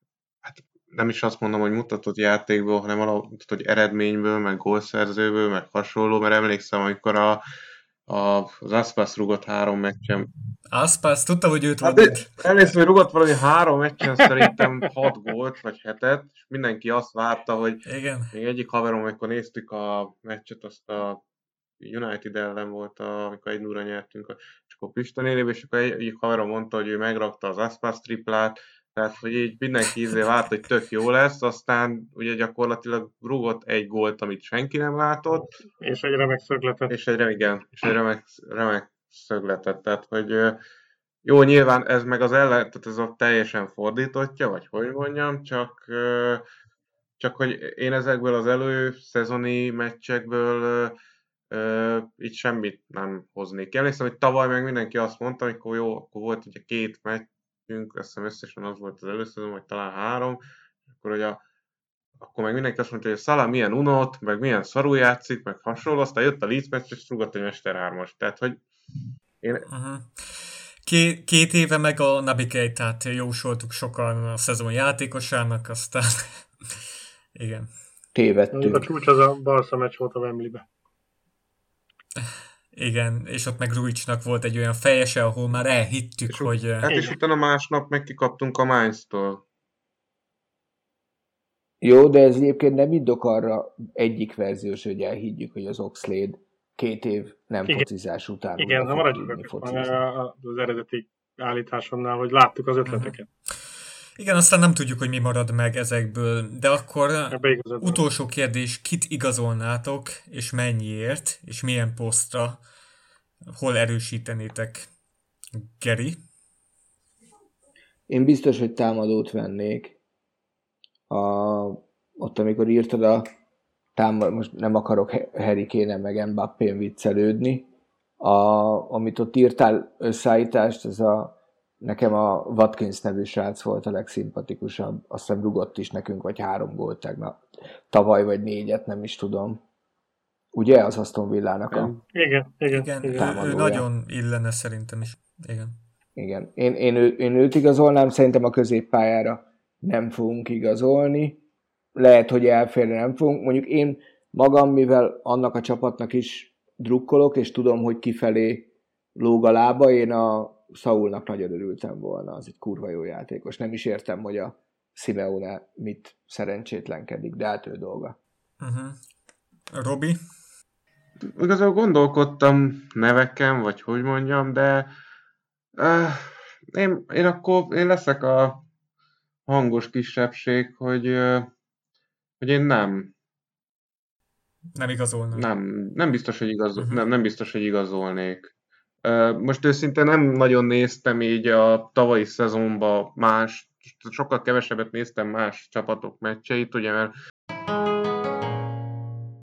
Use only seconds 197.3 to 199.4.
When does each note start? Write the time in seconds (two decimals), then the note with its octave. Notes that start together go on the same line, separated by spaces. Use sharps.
197.49 E4
197.67 G#3
197.86 G#4
198.04 B3
198.24 C#4
198.42 A#2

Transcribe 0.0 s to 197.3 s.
hát nem is azt mondom, hogy mutatott játékból, hanem alapvetően, hogy eredményből, meg gólszerzőből, meg hasonló, mert emlékszem, amikor a az Aspas rugott három meccsen. Aspas, tudtam, hogy őt hát, Először, hogy rugott valami három meccsen szerintem hat gólt, vagy hetet, és mindenki azt várta, hogy Igen. még egyik haverom, amikor néztük a meccset, azt a United ellen volt, a, amikor egy nyertünk, és akkor Pista és akkor egyik haverom mondta, hogy ő megrakta az Aspas triplát, tehát, hogy így mindenki ízé várt, hogy tök jó lesz, aztán ugye gyakorlatilag rúgott egy gólt, amit senki nem látott. És egy remek szögletet. És egy, igen, és egy remek, remek szögletet. Tehát, hogy jó, nyilván ez meg az ellen, tehát ez a teljesen fordítottja, vagy hogy mondjam, csak, csak hogy én ezekből az előszezoni meccsekből így semmit nem hoznék. Emlékszem, hogy tavaly meg mindenki azt mondta, amikor jó, akkor volt ugye két meccs, nekünk, azt hiszem összesen az volt az először, vagy talán három, akkor hogy a, akkor meg mindenki azt mondta, hogy Szala milyen unott, meg milyen szarul játszik, meg hasonló, aztán jött a Leeds meccs, és rúgott egy Mester 3 Tehát, hogy én... Uh-huh. Két, két éve meg a Nabi Keitát jósoltuk sokan a szezon játékosának, aztán igen. Tévedtünk. A csúcs az a Barca meccs volt a Wembley-be. Igen, és ott meg Ruicsnak volt egy olyan fejese, ahol már elhittük, és hogy... Hát és utána másnap meg kikaptunk a Mainz-tól. Jó, de ez egyébként nem indok arra egyik verziós, hogy elhiggyük, hogy az Oxlade két év nem Igen. focizás után. Igen, ha maradjunk az eredeti állításonnál, hogy láttuk az ötleteket. Uh-huh. Igen, aztán nem tudjuk, hogy mi marad meg ezekből, de akkor utolsó kérdés, kit igazolnátok, és mennyiért, és milyen posztra, hol erősítenétek Geri? Én biztos, hogy támadót vennék. A, ott, amikor írtad a támad, most nem akarok Harry Kane meg Mbappé viccelődni, a, amit ott írtál összeállítást, ez a Nekem a Watkins nevű srác volt a legszimpatikusabb. Azt hiszem rugott is nekünk, vagy három gólt tegnap. Tavaly vagy négyet, nem is tudom. Ugye az Aston Villának a... Igen, igen. Igen, igen. ő, ő nagyon illene szerintem is. Igen. Igen. Én, én, ő, én őt igazolnám, szerintem a középpályára nem fogunk igazolni. Lehet, hogy elférne nem fogunk. Mondjuk én magam, mivel annak a csapatnak is drukkolok, és tudom, hogy kifelé lóg a lába, én a Saulnak nagyon örültem volna, az egy kurva jó játékos. Nem is értem, hogy a Simeone mit szerencsétlenkedik, de hát ő dolga. Uh-huh. Robi? Igazából gondolkodtam neveken, vagy hogy mondjam, de uh, én, én akkor én leszek a hangos kisebbség, hogy, uh, hogy én nem. Nem igazolnám. Nem, nem biztos, hogy igazol, uh-huh. nem, nem biztos, hogy igazolnék. Most őszintén nem nagyon néztem így a tavalyi szezonban más, sokkal kevesebbet néztem más csapatok meccseit, ugye, mert